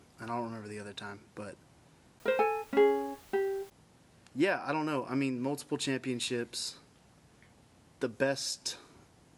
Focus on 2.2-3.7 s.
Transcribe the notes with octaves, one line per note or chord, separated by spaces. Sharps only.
A#4 C5
A4 G#5
C#4 G#4
G4